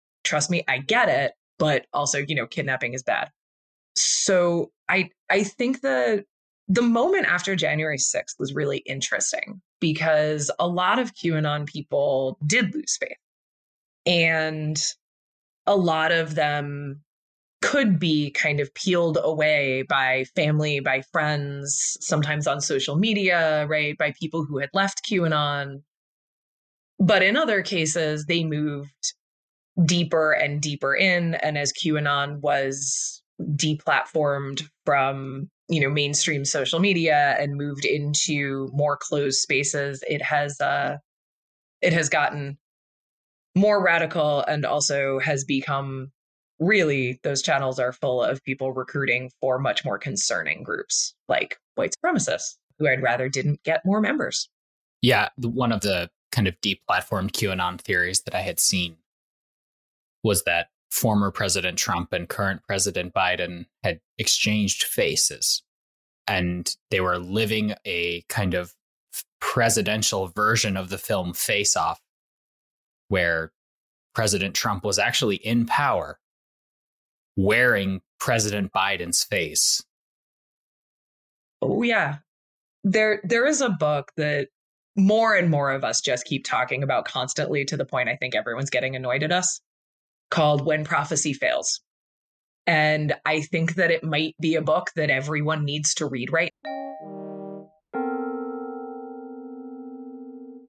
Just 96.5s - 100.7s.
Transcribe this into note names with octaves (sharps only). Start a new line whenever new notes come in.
C#4 D#5 G5
D#3 G3
B3 C4 A4 A#4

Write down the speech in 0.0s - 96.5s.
Trust me, I get it, but also, you know, kidnapping is bad. So I I think that the moment after January 6th was really interesting because a lot of QAnon people did lose faith. And a lot of them could be kind of peeled away by family, by friends, sometimes on social media, right? By people who had left QAnon. But in other cases, they moved deeper and deeper in. And as QAnon was deplatformed from you know mainstream social media and moved into more closed spaces it has uh it has gotten more radical and also has become really those channels are full of people recruiting for much more concerning groups like white supremacists who I'd rather didn't get more members. Yeah, one of the kind of deplatformed QAnon theories that I had seen was that former President Trump and current President Biden had exchanged faces and they were living a kind of presidential version of the film Face Off, where President Trump was actually in power wearing President Biden's face. Oh yeah. There there is a book that more and more of us just keep talking about constantly to the point I think everyone's getting annoyed at us called When Prophecy Fails. And I think that it might be a book that everyone needs to read right